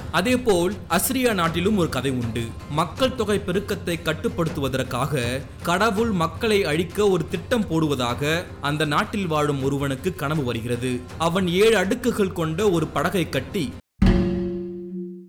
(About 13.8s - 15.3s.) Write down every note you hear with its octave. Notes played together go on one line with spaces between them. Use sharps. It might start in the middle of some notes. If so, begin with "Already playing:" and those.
F#3 F4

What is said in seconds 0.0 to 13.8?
அதே போல் அஸ்ரியா நாட்டிலும் ஒரு கதை உண்டு. மக்கள் தொகை பெருக்கத்தை கட்டுப்படுத்துவதற்காக கடவுள் மக்களை அழிக்க ஒரு திட்டம் போடுவதாக அந்த நாட்டில் வாழும் ஒருவனுக்கு கனவு வருகிறது. அவன் ஏழு அடுக்குகள் கொண்ட ஒரு படகை கட்டி